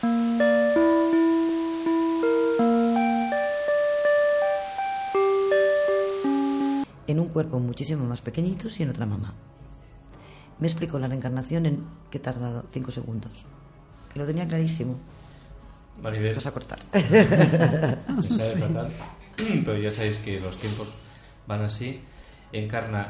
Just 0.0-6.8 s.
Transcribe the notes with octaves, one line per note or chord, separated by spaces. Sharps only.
A#3
D5
E4
E4
E4
E4
A#4
A#3
G5
D5
D5
D5
G5
G5
G4
D5
G4
C#4
C#4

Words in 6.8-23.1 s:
en un cuerpo muchísimo más pequeñitos y en otra mamá. Me explicó la reencarnación en que he tardado cinco segundos. Que lo tenía clarísimo. Maribel. Vas a cortar. Sabe Sí. fatal. Pero ya sabéis que los tiempos van así. Encarna,